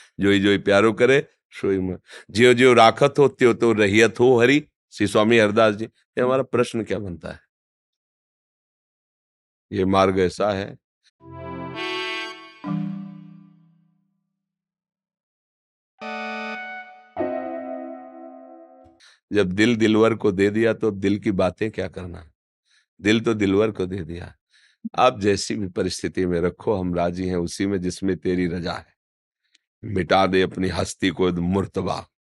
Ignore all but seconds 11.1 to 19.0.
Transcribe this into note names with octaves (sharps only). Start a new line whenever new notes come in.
F2 C3 E4
A3 E4 F#4 C#6 G6
E3 G3 D4
A3 D5 D#5 F#5
C4 E4 D#5 E5 F#5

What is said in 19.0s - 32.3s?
जब दिल दिलवर को दे दिया तो दिल की बातें क्या करना? दिल तो दिलवर को दे दिया। आप जैसी भी परिस्थिति में रखो हम राज़ी हैं उसी में जिसमें तेरी रजा है। मिटा दे अपनी हस्ती को मुर्तबा